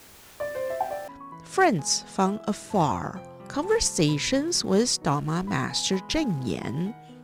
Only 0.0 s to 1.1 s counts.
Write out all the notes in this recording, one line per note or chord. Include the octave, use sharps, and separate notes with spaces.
D5
C5
E5
G5
D5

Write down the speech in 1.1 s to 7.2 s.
Friends from Afar Conversations with Dharma Master Cheng Yen